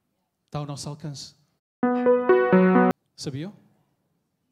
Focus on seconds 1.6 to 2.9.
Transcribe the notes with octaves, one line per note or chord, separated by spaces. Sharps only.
B3
B4
F#4
F#3
B3